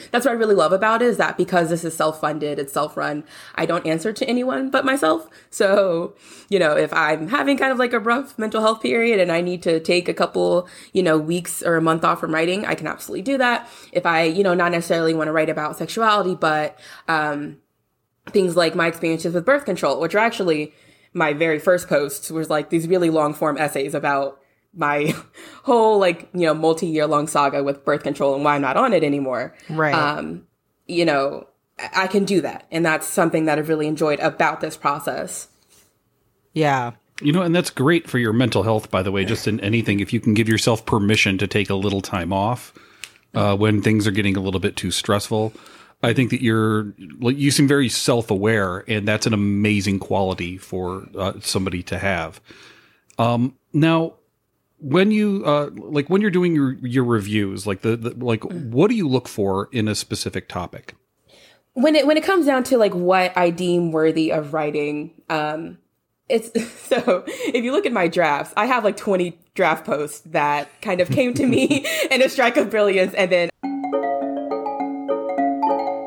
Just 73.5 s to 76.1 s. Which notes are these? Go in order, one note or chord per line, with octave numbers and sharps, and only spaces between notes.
C#4 G5
F#5
E4 A4 C#5
F5
C#4 E5
D5
E4 A4 C#5 G5
G#5
C#4 F#5
E4 A4 C#5
F#5
C#4 F5
A5
E4 A4 C#5 G#5
G5
F#5